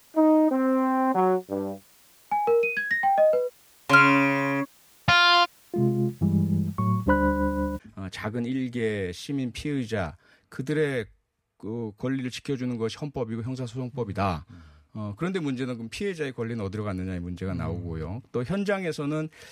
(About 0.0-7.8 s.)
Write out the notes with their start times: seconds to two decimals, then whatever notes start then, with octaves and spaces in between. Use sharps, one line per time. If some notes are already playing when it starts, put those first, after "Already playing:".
0.16 D#4
0.51 C4
1.13 F#3
1.50 G2
2.31 G#5
2.47 A#4
2.63 D#7
2.77 G#6
2.91 A#6
3.03 G5
3.18 D#5
3.33 B4
3.89 C#3 C6 F6
5.09 F4
5.74 C3 G#3 F4
6.21 G2 E3 G3 G#3
6.78 A2 F#3 C#6
7.06 D2 G3 D4 C5 B5 F#6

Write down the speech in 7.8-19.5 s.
어, 작은 일개 시민 피의자 그들의 그 권리를 지켜주는 것이 헌법이고 형사소송법이다. 어, 그런데 문제는 그럼 피해자의 권리는 어디로 갔느냐의 문제가 나오고요. 또 현장에서는